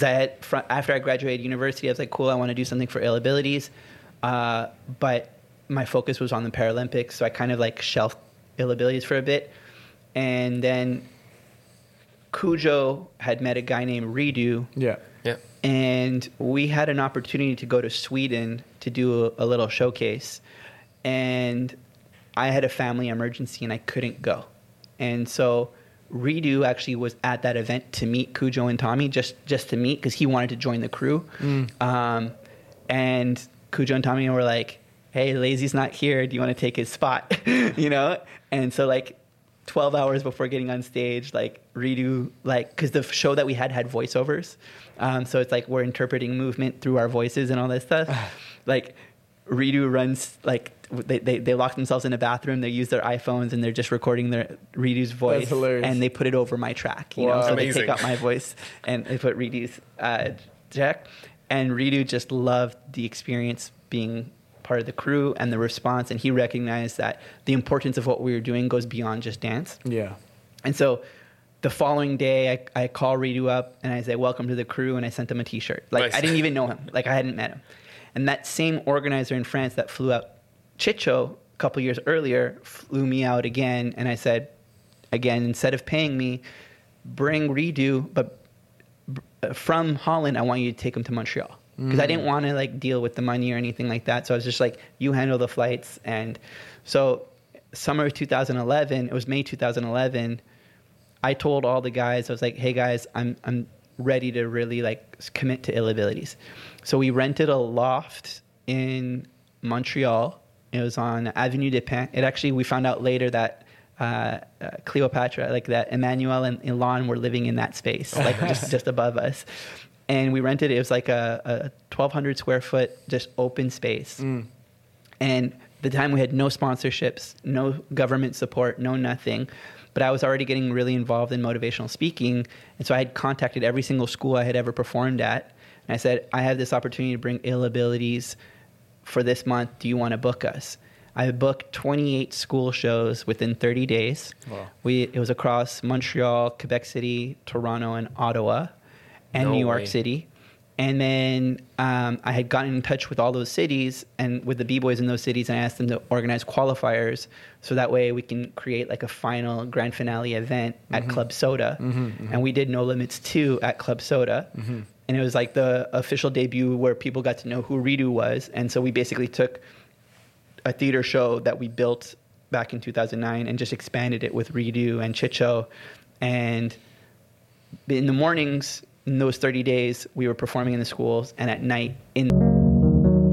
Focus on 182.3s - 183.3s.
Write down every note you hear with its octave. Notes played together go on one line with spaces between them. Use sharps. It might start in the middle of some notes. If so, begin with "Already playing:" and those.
Already playing: C#2 C#3 F#3 D#5
A#3
D#2
D#3
F#3